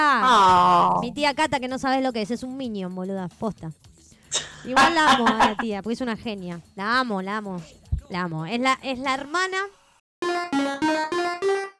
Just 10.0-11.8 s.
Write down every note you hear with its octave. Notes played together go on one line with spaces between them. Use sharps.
F4
C#4
D#4
F4
G4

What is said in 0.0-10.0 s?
Ah, Mi tía Cata, que no sabes lo que es, es un minion, boluda, posta. Igual la amo a la tía, porque es una genia. La amo, la amo, la amo. Es la, es la hermana